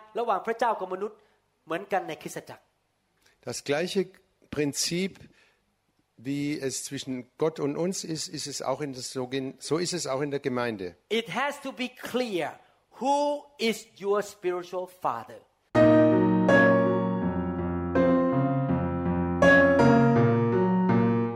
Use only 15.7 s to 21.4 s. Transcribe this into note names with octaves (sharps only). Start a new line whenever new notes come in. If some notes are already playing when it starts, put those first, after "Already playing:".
A#2 D#4 D#5
F#3
A#2 C#4 C#5
F#3
F2
F2
F3 C4 C5
C#3
F2
F2
F2 C#4 C#5
C#3 A#3 A#4
A#2
F#3
A#2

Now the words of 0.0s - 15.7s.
ระหว่างพระเจ้ากับมนุษย์เหมือนกันในคริสตจักร Das gleiche Prinzip, wie es zwischen Gott und uns ist, ist es auch in das, so ist es auch in der Gemeinde. It has to be clear who is your spiritual father